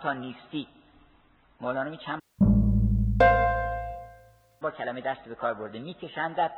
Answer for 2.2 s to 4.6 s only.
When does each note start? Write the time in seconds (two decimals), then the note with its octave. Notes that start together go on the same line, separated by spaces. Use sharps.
2.41 A1 G3 G#3
3.20 C5 F5